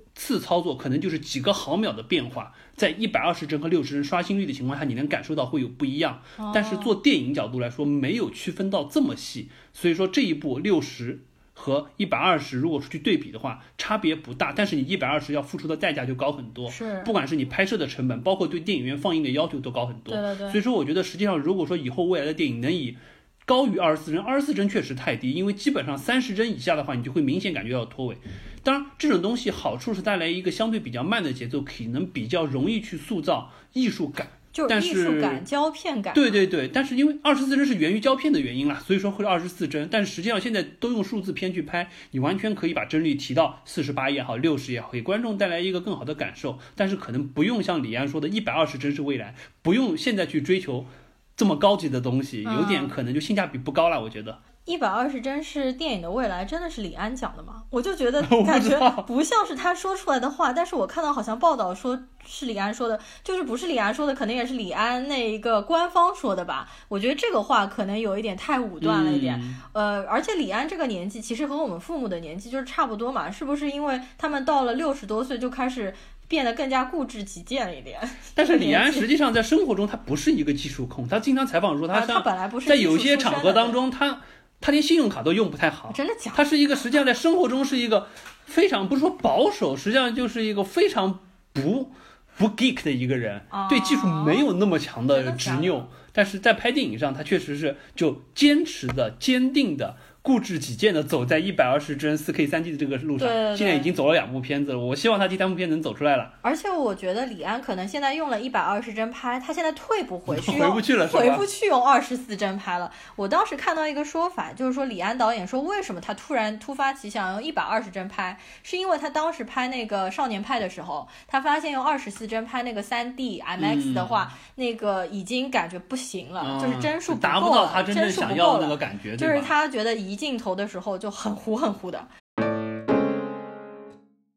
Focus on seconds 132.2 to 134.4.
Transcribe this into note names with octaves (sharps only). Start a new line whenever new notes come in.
A2 D5
C#3 G#3 A3 C4 C#4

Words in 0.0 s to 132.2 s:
次操作可能就是几个毫秒的变化，在一百二十帧和六十帧刷新率的情况下，你能感受到会有不一样。但是做电影角度来说，没有区分到这么细，所以说这一部六十和一百二十，如果说去对比的话，差别不大。但是你一百二十要付出的代价就高很多，是，不管是你拍摄的成本，包括对电影院放映的要求都高很多。对对对。所以说，我觉得实际上，如果说以后未来的电影能以高于二十四帧，二十四帧确实太低，因为基本上三十帧以下的话，你就会明显感觉到脱尾。当然，这种东西好处是带来一个相对比较慢的节奏，可能比较容易去塑造艺术感，就是艺术感、胶片感。对对对，但是因为二十四帧是源于胶片的原因啦，所以说会二十四帧。但是实际上现在都用数字片去拍，你完全可以把帧率提到四十八也好，六十也好，给观众带来一个更好的感受。但是可能不用像李安说的，一百二十帧是未来，不用现在去追求。这么高级的东西，有点可能就性价比不高了。我觉得一百二十帧是电影的未来，真的是李安讲的吗？我就觉得 感觉不像是他说出来的话，但是我看到好像报道说是李安说的，就是不是李安说的，可能也是李安那一个官方说的吧。我觉得这个话可能有一点太武断了一点。呃，而且李安这个年纪其实和我们父母的年纪就是差不多嘛，是不是因为他们到了六十多岁就开始？变得更加固执己见了一点，但是李安实际上在生活中他不是一个技术控，他经常采访说他他本来不是在有些场合当中他他连信用卡都用不太好，真的假？他是一个实际上在生活中是一个非常不是说保守，实际上就是一个非常不 不 geek 的一个人，对技术没有那么强的执拗，但是在拍电影上他确实是就坚持的坚定的。固执己见的走在一百二十帧四 K 三 D 的这个路上，现在已经走了两部片子了。我希望他第三部片能走出来了。而且我觉得李安可能现在用了一百二十帧拍，他现在退不回去， 回不去了，回不去用二十四帧拍了。我当时看到一个说法，就是说李安导演说，为什么他突然突发奇想用一百二十帧拍，是因为他当时拍那个少年派的时候，他发现用二十四帧拍那个三 D IMAX 的话，那个已经感觉不行了，就是帧数达不到他真正想要的那个感觉，就是他觉得一镜头的时候就很糊很糊的，